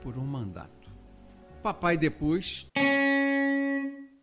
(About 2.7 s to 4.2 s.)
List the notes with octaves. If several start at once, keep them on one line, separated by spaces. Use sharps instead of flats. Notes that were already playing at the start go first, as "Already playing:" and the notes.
C#4